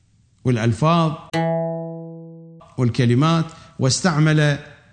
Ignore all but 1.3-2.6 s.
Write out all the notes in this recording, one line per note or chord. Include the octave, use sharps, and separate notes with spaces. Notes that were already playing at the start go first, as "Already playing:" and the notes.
E3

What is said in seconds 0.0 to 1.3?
والألفاظ